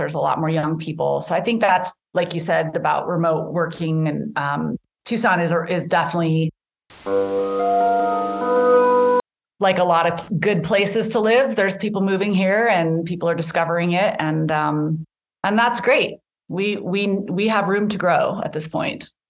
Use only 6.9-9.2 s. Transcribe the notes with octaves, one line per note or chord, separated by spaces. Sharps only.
G2
D#5
F5
A#4
D#4
A4
B3
B3
B4